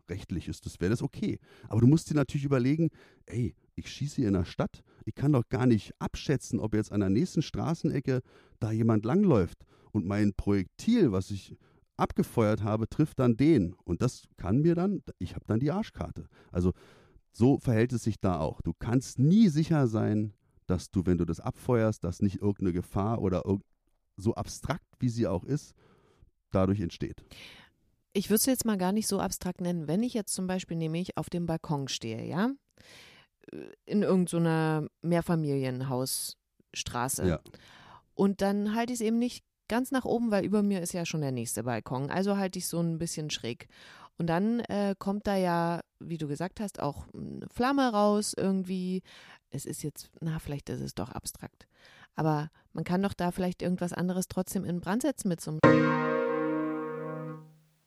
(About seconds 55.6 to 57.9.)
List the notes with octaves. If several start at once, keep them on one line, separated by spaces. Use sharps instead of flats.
D#3 B3 A#4 C5 A#6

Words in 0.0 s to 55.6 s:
Rechtlich ist das, wäre das okay. Aber du musst dir natürlich überlegen, ey, ich schieße hier in der Stadt. Ich kann doch gar nicht abschätzen, ob jetzt an der nächsten Straßenecke da jemand langläuft. Und mein Projektil, was ich abgefeuert habe, trifft dann den. Und das kann mir dann, ich habe dann die Arschkarte. Also so verhält es sich da auch. Du kannst nie sicher sein, dass du, wenn du das abfeuerst, dass nicht irgendeine Gefahr oder irg so abstrakt, wie sie auch ist, dadurch entsteht. Ich würde es jetzt mal gar nicht so abstrakt nennen. Wenn ich jetzt zum Beispiel nämlich auf dem Balkon stehe, ja, in irgendeiner Mehrfamilienhausstraße Ja. und dann halte ich es eben nicht ganz nach oben, weil über mir ist ja schon der nächste Balkon. Also halte ich so ein bisschen schräg. Und dann äh, kommt da ja, wie du gesagt hast, auch eine Flamme raus irgendwie. Es ist jetzt, na, vielleicht ist es doch abstrakt. Aber man kann doch da vielleicht irgendwas anderes trotzdem in Brand setzen mit so einem